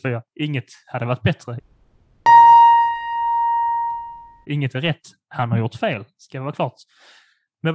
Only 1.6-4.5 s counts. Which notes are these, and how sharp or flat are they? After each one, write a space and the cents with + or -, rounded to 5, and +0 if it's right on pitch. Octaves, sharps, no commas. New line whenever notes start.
A#5 +0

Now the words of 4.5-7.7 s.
inget är rätt. Han har gjort fel, ska vara klart. Men